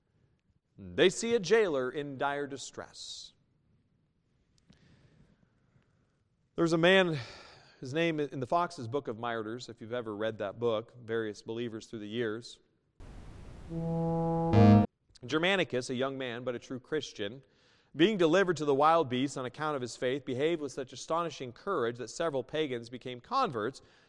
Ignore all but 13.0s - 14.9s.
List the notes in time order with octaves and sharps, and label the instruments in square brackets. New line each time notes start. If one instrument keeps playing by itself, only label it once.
[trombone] E3
[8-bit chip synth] G#2 [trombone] A#3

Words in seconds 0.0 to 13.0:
they see a jailer in dire distress. There's a man, his name in the Fox's Book of Martyrs, if you've ever read that book, various believers through the years.